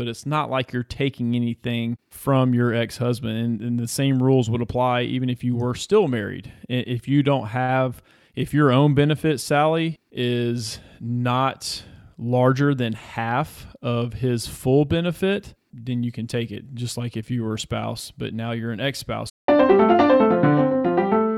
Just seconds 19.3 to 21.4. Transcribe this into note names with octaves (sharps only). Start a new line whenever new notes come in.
D4 D5
C4 C5
G3 G4
A3 A4
F4 F5
D4 D5
C4 C5
A3 A4
F3 F4
D3 D4
C4
C4
F3 F4
G3 G4
A3 A4